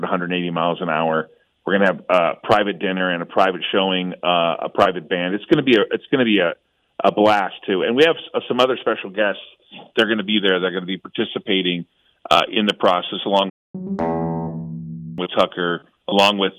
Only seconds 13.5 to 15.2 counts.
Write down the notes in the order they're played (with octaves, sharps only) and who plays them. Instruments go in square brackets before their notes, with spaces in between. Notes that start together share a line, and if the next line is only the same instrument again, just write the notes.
[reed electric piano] F#3
G3
[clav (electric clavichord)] E2 [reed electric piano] A#3
[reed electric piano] E3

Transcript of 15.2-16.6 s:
with Tucker, along with